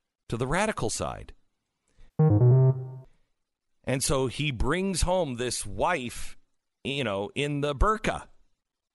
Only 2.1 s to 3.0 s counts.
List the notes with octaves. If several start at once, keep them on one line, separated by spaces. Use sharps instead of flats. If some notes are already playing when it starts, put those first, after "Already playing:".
D#3
G#2
B2
C3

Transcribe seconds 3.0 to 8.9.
and so he brings home this wife, you know, in the burqa.